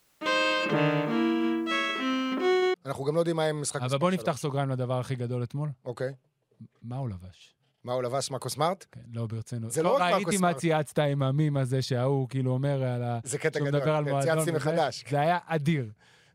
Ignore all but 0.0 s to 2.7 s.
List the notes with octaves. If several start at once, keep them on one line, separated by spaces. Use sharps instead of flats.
D#4 C5
D3 D#3
A#3 E4
C#5 E5
C4
F#4